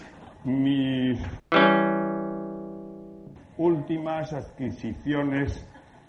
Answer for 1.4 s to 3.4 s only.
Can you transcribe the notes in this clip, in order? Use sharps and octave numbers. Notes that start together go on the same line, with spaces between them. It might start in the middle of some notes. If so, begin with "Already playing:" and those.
E3 G3 C#4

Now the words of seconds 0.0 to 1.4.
mis